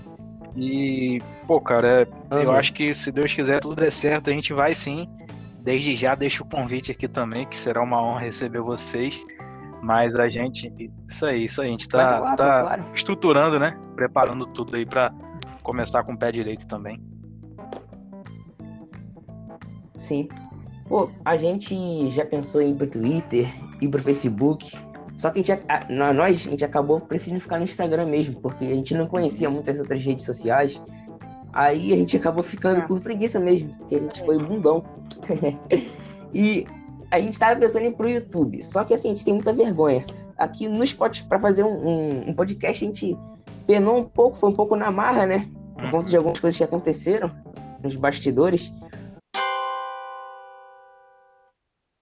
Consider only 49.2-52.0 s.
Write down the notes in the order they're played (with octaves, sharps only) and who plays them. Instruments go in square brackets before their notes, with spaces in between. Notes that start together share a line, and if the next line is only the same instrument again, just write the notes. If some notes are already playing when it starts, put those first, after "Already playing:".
[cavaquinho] G4 B4 C5 C6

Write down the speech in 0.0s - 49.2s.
E, pô, cara, é- eu acho que se Deus quiser tudo der certo, a gente vai sim. Desde já deixo o convite aqui também, que será uma honra receber vocês. Mas a gente, isso aí, isso aí, a gente tá, pô, tá claro. estruturando, né? Preparando tudo aí pra começar com o pé direito também. Sim. Pô, a gente já pensou em ir pro Twitter, ir pro Facebook. Só que a gente, a- nós, a gente acabou preferindo ficar no Instagram mesmo, porque a gente não conhecia muitas outras redes sociais. Aí a gente acabou ficando É. por preguiça mesmo, porque a gente foi bundão. e a gente tava pensando em ir pro YouTube. Só que assim, a gente tem muita vergonha. Aqui no Spotify, pra fazer um, um- um podcast, a gente penou um pouco, foi um pouco na marra, né? Por conta de algumas coisas que aconteceram nos bastidores.